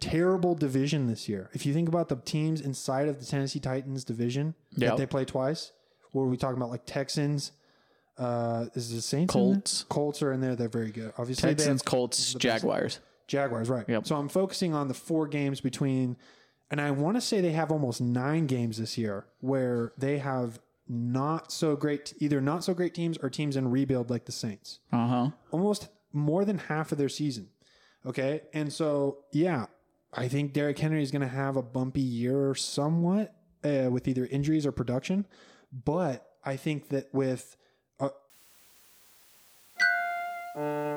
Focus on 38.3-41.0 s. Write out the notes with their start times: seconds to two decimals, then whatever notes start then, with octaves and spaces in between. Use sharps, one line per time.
39.80 F5 F#6 G6 B6
40.57 D3